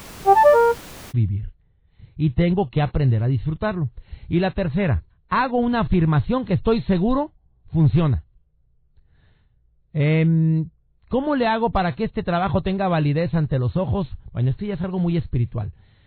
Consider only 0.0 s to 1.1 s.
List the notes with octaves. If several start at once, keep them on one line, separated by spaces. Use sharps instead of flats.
G4
A5
D5
A#4